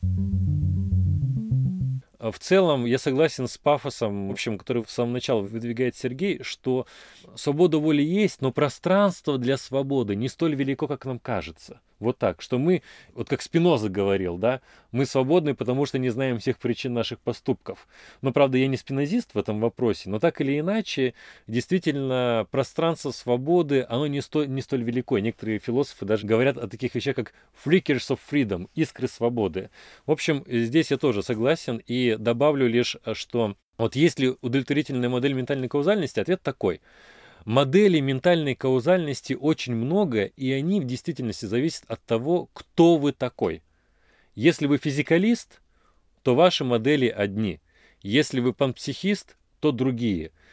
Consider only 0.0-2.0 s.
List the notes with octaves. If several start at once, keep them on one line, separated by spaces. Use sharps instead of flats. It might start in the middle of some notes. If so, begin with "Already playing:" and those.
F#2
G3
F#2
D3
F#2
G3
F#2
D3
C3
A3
C3
F#3
C3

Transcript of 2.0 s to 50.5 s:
в целом, я согласен с пафосом, в общем, который в самом начале выдвигает Сергей, что свобода воли есть, но пространство для свободы не столь велико, как нам кажется. Вот так, что мы, вот как Спиноза говорил, да, мы свободны, потому что не знаем всех причин наших поступков. Но, правда, я не спинозист в этом вопросе, но так или иначе, действительно, пространство свободы, оно не, сто, не столь велико. Некоторые философы даже говорят о таких вещах, как flickers of freedom, искры свободы. В общем, здесь я тоже согласен и добавлю лишь, что вот если удовлетворительная модель ментальной каузальности, ответ такой– Моделей ментальной каузальности очень много, и они в действительности зависят от того, кто вы такой. Если вы физикалист, то ваши модели одни. Если вы панпсихист, то другие.